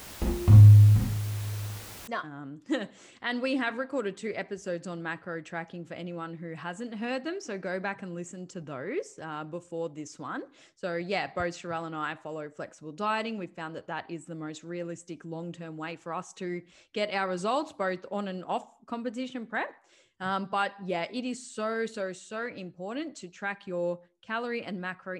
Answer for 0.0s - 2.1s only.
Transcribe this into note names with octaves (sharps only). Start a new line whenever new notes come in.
F4
G#2
G#2